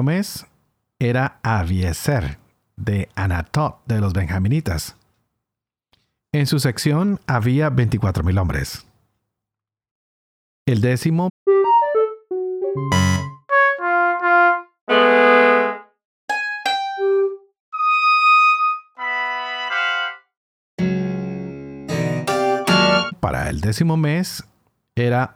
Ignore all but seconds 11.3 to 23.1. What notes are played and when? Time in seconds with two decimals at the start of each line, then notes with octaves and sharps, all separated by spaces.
11.47 G4
11.64 A#5
11.82 D5
11.95 A4
12.31 F#4
12.61 G4 C#5
12.75 C#3 C6
12.92 F#2 B5
13.51 C#5
13.81 F4
14.22 F4
14.89 G#3 A3 B3
16.29 G#5
16.66 G5
16.98 G4
17.74 D#6
18.99 B3 E5 B5
19.70 G4 C5 F5 F#5 B5
20.79 C#2 F#3
21.89 B2 D3 E3 D#4
22.27 C3 F4 G4 D5 F5
22.67 D#2 A#2 F#3 G#3 D4 D5 C#6 F6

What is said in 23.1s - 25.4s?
para el décimo mes era